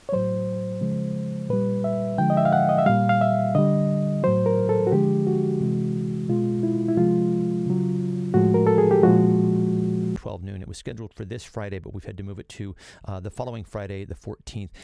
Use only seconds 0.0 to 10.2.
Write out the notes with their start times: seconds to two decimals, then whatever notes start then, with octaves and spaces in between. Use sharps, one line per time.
0.09 C#5
0.12 A2 F#3 C5
0.81 C#3 F3 G#3
1.49 A#2 G3 B4
1.84 E5
2.18 D3 F3 G#3 G5
2.30 D#5
2.37 E5
2.45 F5
2.53 F#5
2.69 D#5
2.78 E5
2.86 A#2 G3 F5
3.09 F5
3.21 E5
3.55 D3 G3 D#5
4.23 A2 F#3 C5
4.46 A#4
4.69 A4
4.87 F#4
4.92 D3 F3 G#3 G4
5.27 F#4
5.61 C3 E3 G#3
6.29 B2 G#3 F4
6.63 E4
6.88 E4
6.97 C3 F3 G#3 F4
7.66 C#3 F#3
8.34 A2 F3 G#3 F#4
8.54 A#4
8.67 A4
8.78 G#4
8.91 G4
9.03 A#2 F3 G#3 F#4